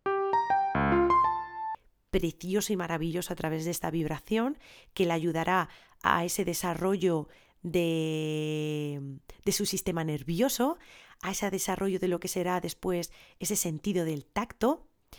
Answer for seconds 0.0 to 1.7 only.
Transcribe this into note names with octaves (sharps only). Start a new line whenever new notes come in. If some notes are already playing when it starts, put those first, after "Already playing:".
G4
A#5
G5
C#2
F4
C6
A5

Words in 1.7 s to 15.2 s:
precioso y maravilloso a través de esta vibración que le ayudará a ese desarrollo de, de su sistema nervioso, a ese desarrollo de lo que será después ese sentido del tacto.